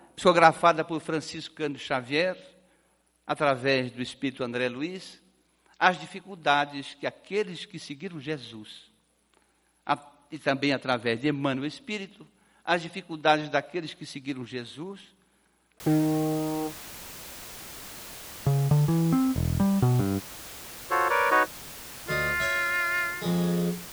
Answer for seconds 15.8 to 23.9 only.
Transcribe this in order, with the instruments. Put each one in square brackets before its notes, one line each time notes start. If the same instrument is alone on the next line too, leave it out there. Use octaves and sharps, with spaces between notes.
[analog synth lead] D#3
[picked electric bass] C#3
D3
E3
C4
E1
G3
B2
G2
[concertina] F4 F#4 A4 C5 C#5
A#4 B4 C#5 D5
D#4 F#4 B4 C#5 D#5
[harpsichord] D2 D#4 [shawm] F4
[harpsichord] C#5 E5
F2 G#3